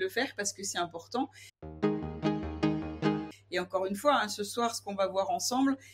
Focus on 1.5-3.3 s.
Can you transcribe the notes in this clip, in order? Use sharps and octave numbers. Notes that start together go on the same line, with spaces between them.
D#2
D#3 G#3 D#4 G#4
D#2
D#3 G#3 D#4 G#4
D#2
D#3 G#3 D#4 G#4
D#2
D#3 G#3 D#4 G#4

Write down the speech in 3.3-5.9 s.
Et encore une fois, hein, ce soir, ce qu'on va voir ensemble,